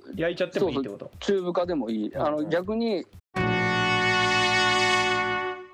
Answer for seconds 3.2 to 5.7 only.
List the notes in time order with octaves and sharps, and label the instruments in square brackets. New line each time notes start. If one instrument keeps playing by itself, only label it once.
[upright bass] A#1 A2 [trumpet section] D4 F#4